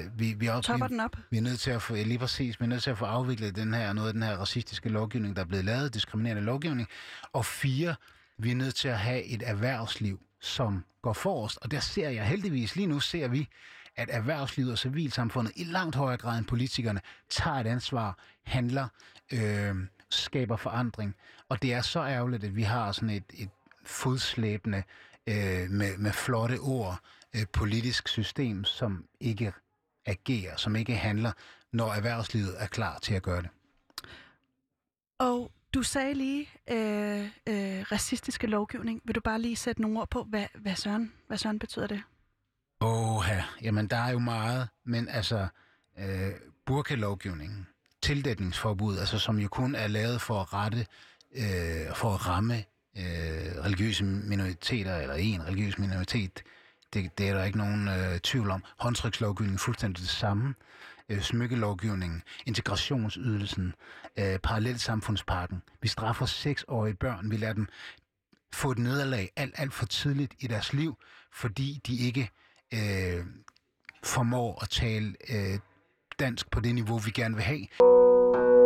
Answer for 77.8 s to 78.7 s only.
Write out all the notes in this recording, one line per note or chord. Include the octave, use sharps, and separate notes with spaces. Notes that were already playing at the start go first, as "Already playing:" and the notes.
Already playing: F#3 B3
B2